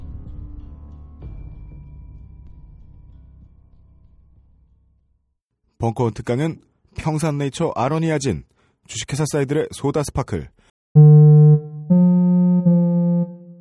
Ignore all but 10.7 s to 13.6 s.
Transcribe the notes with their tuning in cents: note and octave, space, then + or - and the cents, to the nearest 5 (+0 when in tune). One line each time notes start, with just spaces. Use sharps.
D3 +45
F3 +40
F3 -15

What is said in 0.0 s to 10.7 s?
벙커원 특강은 평산네이처 아로니아진, 주식회사 사이들의 소다 스파클,